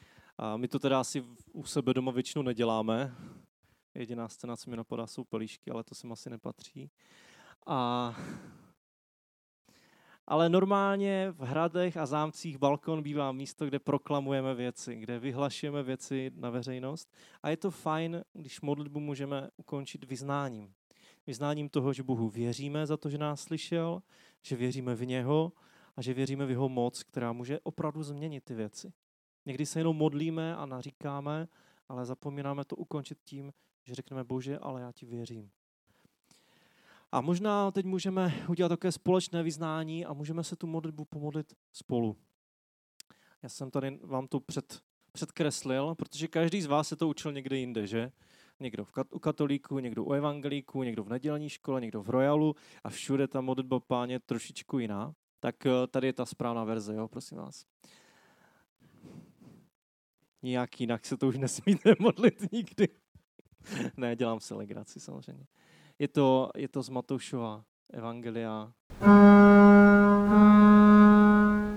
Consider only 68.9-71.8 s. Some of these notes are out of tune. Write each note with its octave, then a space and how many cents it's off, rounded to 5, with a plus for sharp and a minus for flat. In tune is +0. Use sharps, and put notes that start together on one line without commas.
G#3 -35
G#3 +5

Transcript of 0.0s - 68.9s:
A my to teda asi u sebe doma většinou neděláme. Jediná scéna, co mi napadá, jsou pelíšky, ale to sem asi nepatří. A ale normálně v hradech a zámcích balkon bývá místo, kde proklamujeme věci, kde vyhlašujeme věci na veřejnost. A je to fajn, když modlitbu můžeme ukončit vyznáním. Vyznáním toho, že Bohu věříme za to, že nás slyšel, že věříme v něho a že věříme v jeho moc, která může opravdu změnit ty věci. Někdy se jenom modlíme a naříkáme, ale zapomínáme to ukončit tím, že řekneme Bože, ale já ti věřím. A možná teď můžeme udělat také společné vyznání a můžeme se tu modlitbu pomodlit spolu. Já jsem tady vám to před, předkreslil, protože každý z vás se to učil někde jinde, že? někdo v kat- u katolíků, někdo u evangelíků, někdo v nedělní škole, někdo v royalu a všude ta modlitba páně trošičku jiná. Tak eh, tady je ta správná verze, jo, prosím vás. Nijak jinak se to už nesmíte modlit nikdy. ne, dělám se legraci samozřejmě. Je to, je to z Matoušova evangelia